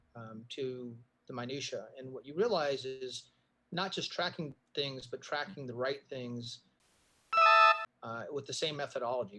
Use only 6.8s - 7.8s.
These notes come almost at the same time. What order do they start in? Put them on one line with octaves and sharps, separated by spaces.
E6 E5 D#6 A5